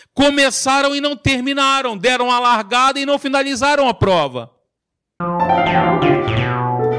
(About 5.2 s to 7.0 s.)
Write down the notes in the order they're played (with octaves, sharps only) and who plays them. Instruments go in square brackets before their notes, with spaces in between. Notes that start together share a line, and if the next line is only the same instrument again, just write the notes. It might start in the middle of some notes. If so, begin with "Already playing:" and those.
Already playing: [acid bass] F3
[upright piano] A5
G5
F5
[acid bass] F3 [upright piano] A5
[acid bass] E3 [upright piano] G5
[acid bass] F3 [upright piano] F5
[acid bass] E3 [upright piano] G4
[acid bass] D3 [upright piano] F4
[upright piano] G4
[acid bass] A2
B2
[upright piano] A4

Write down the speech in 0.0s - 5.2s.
Começaram e não terminaram, deram a largada e não finalizaram a prova.